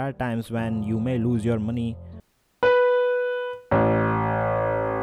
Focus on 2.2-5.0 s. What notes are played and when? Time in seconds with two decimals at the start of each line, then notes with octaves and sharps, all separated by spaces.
2.63 B4
3.71 A1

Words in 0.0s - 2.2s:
are times when you may lose your money